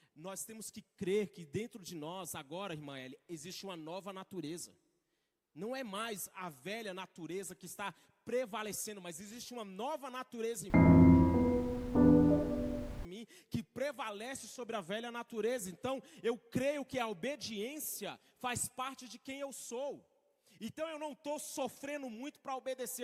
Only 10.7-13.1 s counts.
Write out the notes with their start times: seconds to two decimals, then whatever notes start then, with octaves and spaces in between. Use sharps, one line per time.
10.74 G#1 F2 E3 C7
11.34 B3
11.94 E2 B3 D4
12.30 D5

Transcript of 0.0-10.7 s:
nós temos que crer que dentro de nós, agora, irmã Eli, existe uma nova natureza. Não é mais a velha natureza que está prevalecendo, mas existe uma nova natureza em